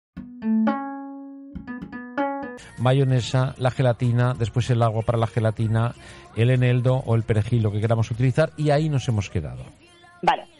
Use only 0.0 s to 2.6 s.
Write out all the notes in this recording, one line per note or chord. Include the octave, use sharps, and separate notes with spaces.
B3
A3
C#4
C#4
B3
C#4
B3
C#4
B3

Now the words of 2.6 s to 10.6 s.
mayonesa, la gelatina, después el agua para la gelatina, el eneldo o el perejil, lo que queramos utilizar, y ahí nos hemos quedado. vale.